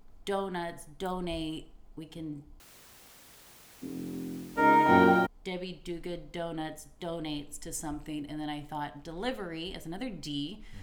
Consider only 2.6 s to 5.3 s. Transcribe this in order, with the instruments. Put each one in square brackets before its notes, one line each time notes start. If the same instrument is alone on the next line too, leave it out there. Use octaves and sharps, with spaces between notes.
[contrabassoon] F1
[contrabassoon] C#2 [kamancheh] D#4 [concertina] A#4
[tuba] F#2 [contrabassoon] A#2 [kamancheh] G5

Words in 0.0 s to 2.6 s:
donuts, donate. We can